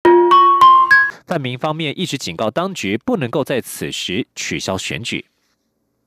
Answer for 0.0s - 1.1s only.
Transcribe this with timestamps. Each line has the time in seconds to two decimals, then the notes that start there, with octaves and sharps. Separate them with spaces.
0.05 F4
0.31 C#6
0.61 C6
0.91 G#6